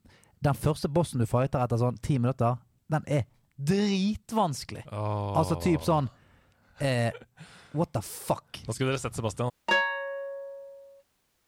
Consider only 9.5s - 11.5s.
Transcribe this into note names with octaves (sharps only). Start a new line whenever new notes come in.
C#5 A#5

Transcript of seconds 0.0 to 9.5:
den første bossen du fighter etter sånn ti minutter, den er dritvanskelig. Oh. Altså typ sånn eh, What the fuck? Nå skulle dere sett Sebastian.